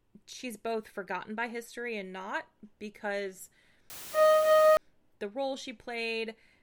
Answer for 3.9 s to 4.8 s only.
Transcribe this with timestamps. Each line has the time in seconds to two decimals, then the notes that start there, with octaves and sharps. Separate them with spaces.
4.14 D#5
4.44 D#5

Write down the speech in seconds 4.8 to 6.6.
the role she played,